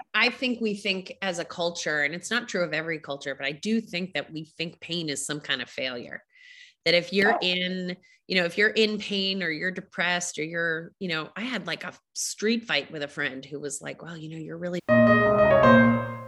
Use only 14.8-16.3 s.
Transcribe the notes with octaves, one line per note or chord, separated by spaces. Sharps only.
A#2 D#5
G#3 D#5
C2
D#5
C2
C#5
A#2 C5